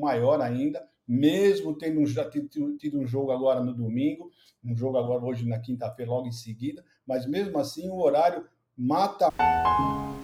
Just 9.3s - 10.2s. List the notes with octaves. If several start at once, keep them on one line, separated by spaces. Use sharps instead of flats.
E2 F#5 A5
G#5 C6
C#3 G#3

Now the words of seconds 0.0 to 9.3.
maior ainda, mesmo tendo já tido um jogo agora no domingo, um jogo agora hoje na quinta-feira, logo em seguida, mas mesmo assim o horário mata